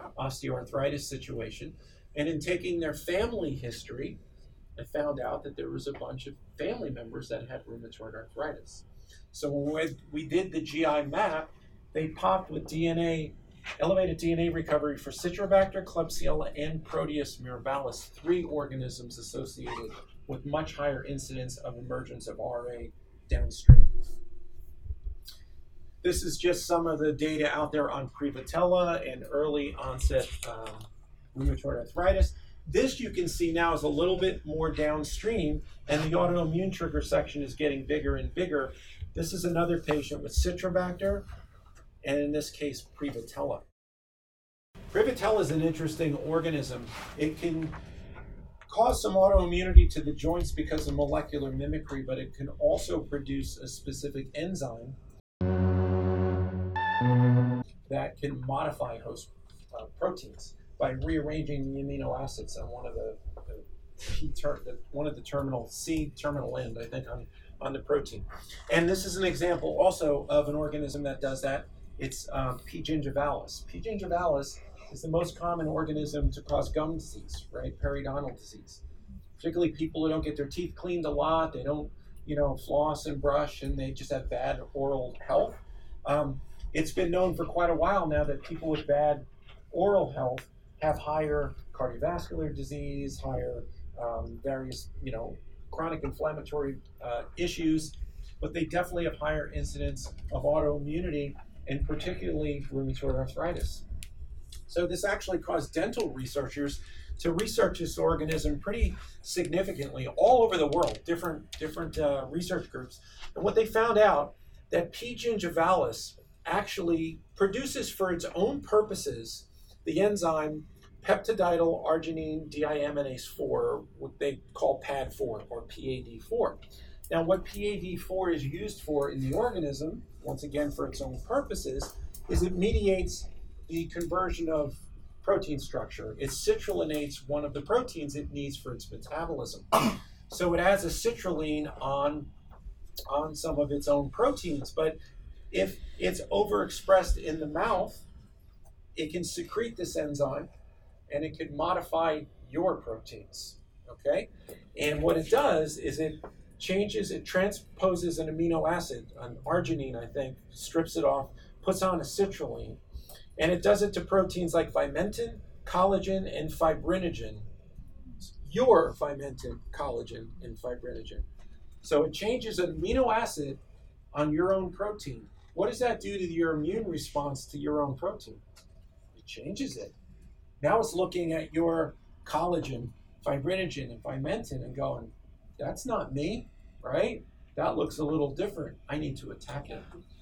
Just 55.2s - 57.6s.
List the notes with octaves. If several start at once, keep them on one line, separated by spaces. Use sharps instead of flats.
F#2
A5
B2